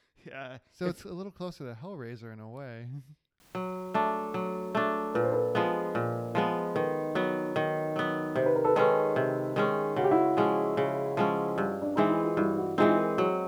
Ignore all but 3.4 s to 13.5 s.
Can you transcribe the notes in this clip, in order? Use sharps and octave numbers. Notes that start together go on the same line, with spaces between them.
F#3
A3 D4
F#3
A3 D4
A#2 B4
C5
A4 B4
F3 G#3 B3
A#2
F3 G#3 B3
D#3 A4 B4
F#3 B3
D#3
F#3 B3
C3 C5
B4
A#4
A4 B4
D#3 G#3 C#4 A4 B4
C3
D#3 G#3 C#4
C#3 F#4
G4
E4 F#4
F3 G#3 C#4
C#3
F3 G#3 C#4
G2
D4
E3 G#3 C4 D#4
E4
F4
G2 E4 F#4
E4 F#4
E3 G#3 C4 D#4 F4
G#4 A#4
F#3 F#4 G#4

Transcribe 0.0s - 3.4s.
uh, so if- it's a little closer to Hellraiser in a way.